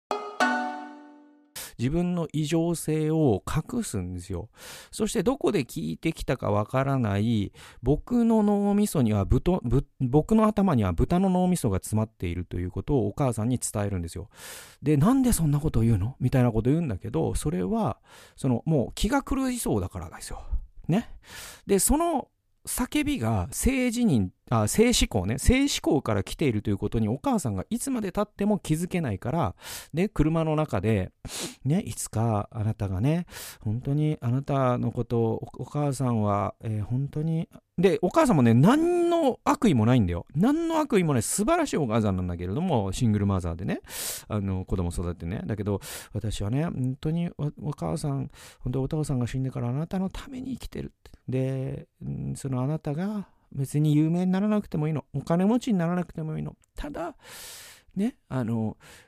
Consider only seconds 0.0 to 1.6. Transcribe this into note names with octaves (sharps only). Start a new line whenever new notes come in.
G#4
B3 D4 F#4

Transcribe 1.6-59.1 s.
自分の異常性を隠すんですよ。そしてどこで聞いてきたかわからない僕の脳みそには豚、僕の頭には豚の脳みそが詰まっているということをお母さんに伝えるんですよ。で、なんでそんなこと言うの？みたいなこと言うんだけど、それは、そのもう気が狂いそうだからですよ。ね。で、その叫びが性自認、あ、性思考ね、性思考から来ているということにお母さんがいつまで経っても気づけないから、で、車の中で、ね、いつかあなたがね、本当にあなたのことをお母さんは、えー、本当にで、お母さんもね、何の悪意もないんだよ。何の悪意もない素晴らしいお母さんなんだけれども、シングルマザーでね、あの、子供育ててね。だけど、私はね、本当にお母さん、本当お父さんが死んでからあなたのために生きてるって。で、そのあなたが別に有名にならなくてもいいの。お金持ちにならなくてもいいの。ただ、ね、あの、